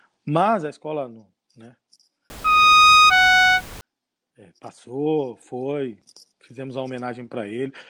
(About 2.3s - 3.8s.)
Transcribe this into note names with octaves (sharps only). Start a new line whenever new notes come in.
D#6
F#5